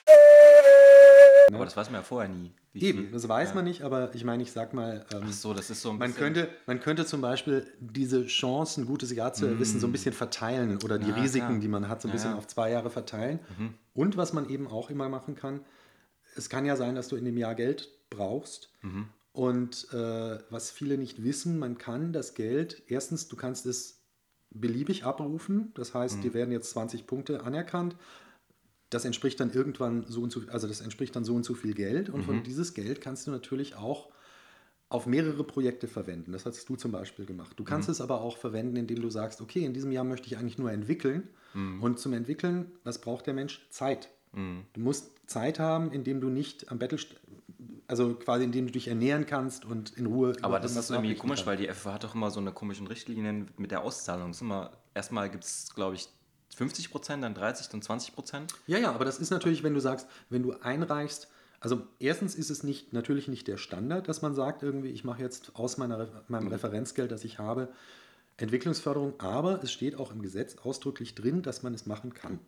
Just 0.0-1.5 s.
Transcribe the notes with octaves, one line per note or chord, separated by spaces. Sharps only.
D#5
D5
C#5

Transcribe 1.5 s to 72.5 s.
Ne? Aber das weiß man ja vorher nie. Eben, das weiß ja. man nicht, aber ich meine, ich sag mal, ähm, so, so man könnte, man könnte zum Beispiel diese Chance, ein gutes Jahr zu erwissen, mm. so ein bisschen verteilen oder die Risiken, die man hat, so ein bisschen auf zwei Jahre verteilen. Mhm. Und was man eben auch immer machen kann, es kann ja sein, dass du in dem Jahr Geld brauchst. Mhm. Und äh, was viele nicht wissen, man kann das Geld, erstens, du kannst es beliebig abrufen. Das heißt, mhm. die werden jetzt 20 Punkte anerkannt. das entspricht dann irgendwann so und so, also das entspricht dann so und so viel Geld. Und von dieses Geld kannst du natürlich auch auf mehrere Projekte verwenden. Das hast du zum Beispiel gemacht. Du kannst es aber auch verwenden, indem du sagst, okay, in diesem Jahr möchte ich eigentlich nur entwickeln. Und zum Entwickeln, was braucht der Mensch? Zeit. Du musst Zeit haben, indem du nicht am Battle, also quasi indem du dich ernähren kannst und in Ruhe. Aber das ist irgendwie komisch, kannst. weil die FFH hat doch immer so eine komischen Richtlinien mit der Auszahlung. Ist immer, erstmal gibt es, glaube ich, 50 Prozent, dann 30, dann 20 Prozent. Ja, ja, aber das ist natürlich, wenn du sagst, wenn du einreichst, also erstens ist es nicht, natürlich nicht der Standard, dass man sagt, irgendwie, ich mache jetzt aus meiner, meinem Referenzgeld, das ich habe, Entwicklungsförderung, aber es steht auch im Gesetz ausdrücklich drin, dass man es machen kann.